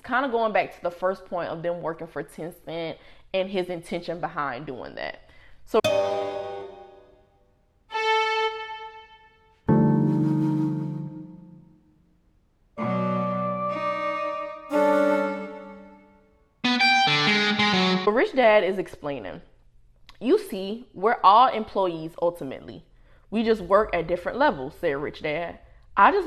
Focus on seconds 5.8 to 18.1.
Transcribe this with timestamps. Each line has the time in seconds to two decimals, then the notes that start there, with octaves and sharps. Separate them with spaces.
5.84 G2 F#3 D#5
7.93 A4
9.69 D3 F3 G3 A3 D#4
12.78 B2 F#3 D5
13.70 D#4
14.71 G3 C#4 D4 A4
16.65 B3
16.80 G5
17.07 D3
17.27 G#3
17.59 G#3
17.73 F#3